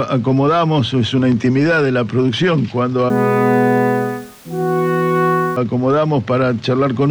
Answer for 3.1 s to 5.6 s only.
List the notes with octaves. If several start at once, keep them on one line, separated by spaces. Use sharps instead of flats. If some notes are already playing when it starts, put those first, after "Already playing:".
Already playing: B2 G#3 B3
E3 B3 F#4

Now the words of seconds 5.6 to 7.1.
acomodamos para charlar con